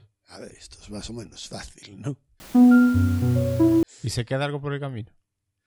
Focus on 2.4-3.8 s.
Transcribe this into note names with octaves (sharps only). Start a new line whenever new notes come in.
B3
F6
F#2
B2
C#5
E4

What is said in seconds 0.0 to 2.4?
A ver, esto es más o menos fácil, ¿no?